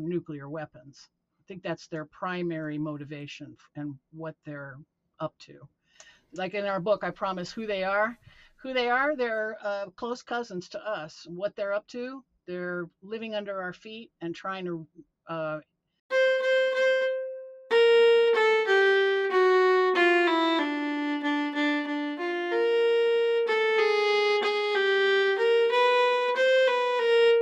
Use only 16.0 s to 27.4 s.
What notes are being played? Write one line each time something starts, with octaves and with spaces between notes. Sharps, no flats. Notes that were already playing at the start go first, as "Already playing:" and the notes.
C5
C5
C5
A#4
A4
G4
F#4
F4
E4
D4
D4
D4
D4
F4
A#4
A4
G#4
G#4
G4
A#4
B4
C5
B4
A#4